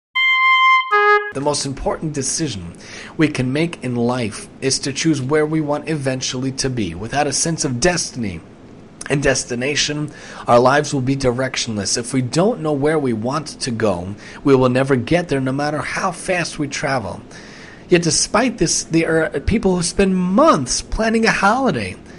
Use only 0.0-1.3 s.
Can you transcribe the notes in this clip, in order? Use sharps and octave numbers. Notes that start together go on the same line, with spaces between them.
C6
G#4